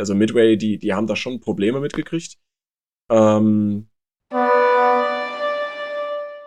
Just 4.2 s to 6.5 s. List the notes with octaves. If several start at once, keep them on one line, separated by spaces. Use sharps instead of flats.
B3 D5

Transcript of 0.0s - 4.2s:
Also Midway, die, die haben da schon Probleme mitgekriegt. Ähm,